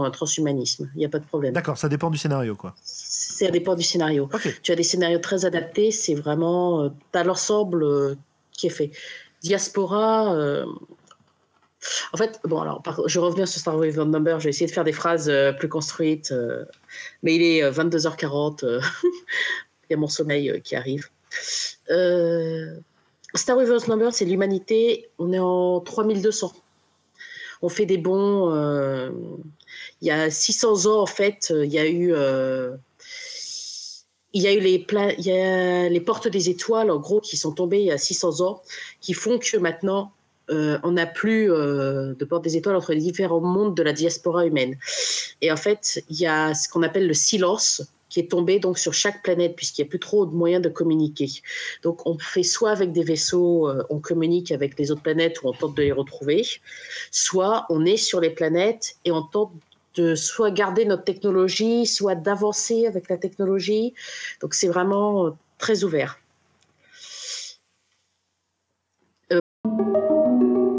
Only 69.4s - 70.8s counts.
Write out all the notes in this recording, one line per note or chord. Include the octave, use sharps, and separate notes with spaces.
A3
G4
D#5
D#4
B3
F#4
G4